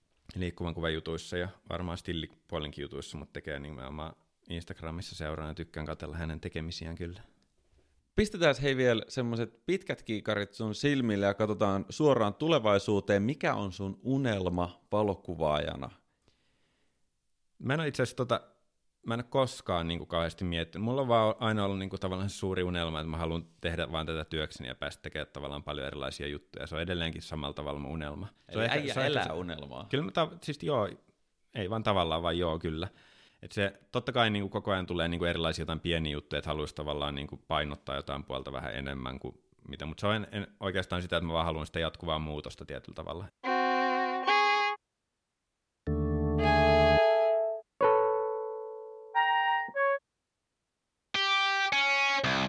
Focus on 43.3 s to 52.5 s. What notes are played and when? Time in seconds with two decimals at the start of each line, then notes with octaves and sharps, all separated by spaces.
43.44 C4 F#4
44.25 G#4 C#6
45.87 D#2 D3 A3
46.39 G#4 A4 E5 G#5
47.81 A4 B4 C#5
49.15 G5 A#5
49.76 C#5
51.15 G4
51.73 C#4
52.24 C2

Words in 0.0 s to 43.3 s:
liikkuvan kuvan jutuissa ja varmaan stillipuolenkin jutuissa, mutta tekee nimenomaan Instagramissa seuraan ja tykkään katsella hänen tekemisiään kyllä. Pistetään hei vielä semmoiset pitkät kiikarit sun silmille ja katsotaan suoraan tulevaisuuteen. Mikä on sun unelma valokuvaajana? Mä en ole itse asiassa tota, mä en ole koskaan niin kuin kauheasti miettinyt. Mulla on vaan aina ollut niin kuin, tavallaan suuri unelma, että mä haluan tehdä vaan tätä työkseni ja päästä tekemään tavallaan paljon erilaisia juttuja. Se on edelleenkin samalla tavalla mun unelma. Se Eli on äijä se elää se, unelmaa. Kyllä mä, ta- siis joo, ei vaan tavallaan, vaan joo kyllä. Et se, totta kai niin kuin koko ajan tulee niin kuin erilaisia jotain pieniä juttuja, että haluaisi tavallaan niin kuin painottaa jotain puolta vähän enemmän kuin mitä, mutta se on en, en, oikeastaan sitä, että mä vaan haluan sitä jatkuvaa muutosta tietyllä tavalla.